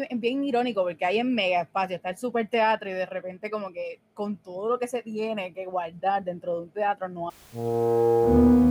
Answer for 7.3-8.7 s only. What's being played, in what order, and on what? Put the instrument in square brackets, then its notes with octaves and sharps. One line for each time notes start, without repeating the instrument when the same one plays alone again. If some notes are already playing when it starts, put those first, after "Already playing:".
[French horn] A#2
[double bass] D#2 B3